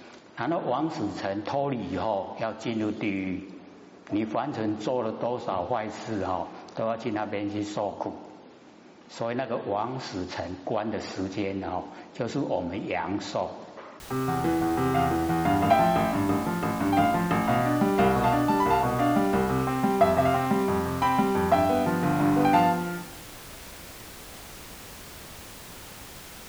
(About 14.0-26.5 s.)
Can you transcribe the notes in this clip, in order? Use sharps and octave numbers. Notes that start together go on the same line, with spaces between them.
C3
E2
E3
E2
C3
E2 F5
E3
E2
G2 F5
A1 F5
E5 G5
F3
A1
G2
A1
F3
A1
G2
G5
A1 F5
F3
A1
B2 F5
D4
G3
C2 F5
B2
F5 A5
D4
G3 A5
B5
C2 F5 A5
B2
D4 F5
G3
C2
C3
C4
G3
F2 E5
C3 E5
F5
C4
G3
F2
C3
C4 G5 B5
G3
F2
G2 E5 G5
B3
F3
G1
G2
B3
G5
F3 F5 A5